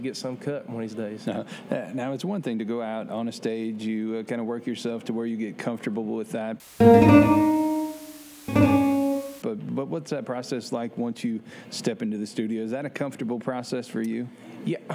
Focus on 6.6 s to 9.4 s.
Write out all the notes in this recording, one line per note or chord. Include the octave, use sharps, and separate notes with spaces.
A#3
D4
D#4
D4
D#4
C#4
D4
C#4